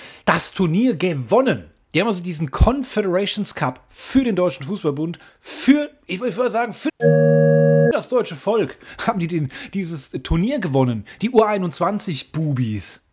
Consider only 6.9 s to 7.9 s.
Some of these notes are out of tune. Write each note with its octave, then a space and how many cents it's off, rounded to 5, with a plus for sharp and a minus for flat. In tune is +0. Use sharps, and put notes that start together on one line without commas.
D#3 +10 A#3 +0 C#5 +0